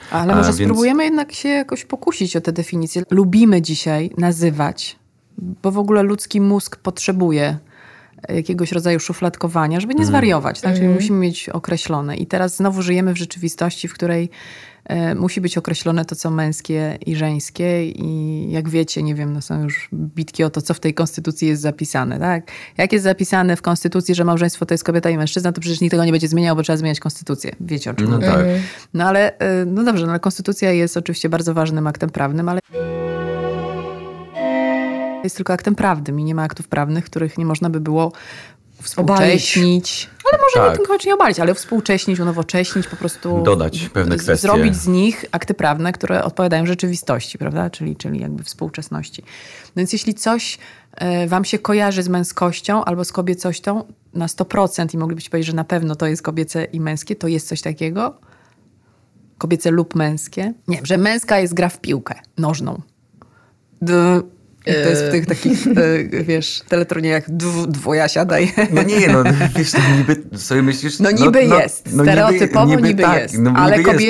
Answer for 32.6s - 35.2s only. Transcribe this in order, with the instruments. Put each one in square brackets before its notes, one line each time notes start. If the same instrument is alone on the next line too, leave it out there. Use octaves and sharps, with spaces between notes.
[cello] E2 F#4 [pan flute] B4
[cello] C4 D#4 [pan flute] E5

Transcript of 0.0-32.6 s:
Ale A, może więc- spróbujemy jednak się jakoś pokusić o te definicje. Lubimy dzisiaj nazywać, bo w ogóle ludzki mózg potrzebuje jakiegoś rodzaju szufladkowania, żeby nie zwariować. Tak? Czyli musimy mieć określone. I teraz znowu żyjemy w rzeczywistości, w której musi być określone to, co męskie i żeńskie. I jak wiecie, nie wiem, no są już bitki o to, co w tej konstytucji jest zapisane. Tak? Jak jest zapisane w konstytucji, że małżeństwo to jest kobieta i mężczyzna, to przecież nikt tego nie będzie zmieniał, bo trzeba zmieniać konstytucję. Wiecie o czym No tak. No ale, y, no dobrze, no ale konstytucja jest oczywiście bardzo ważnym aktem prawnym, ale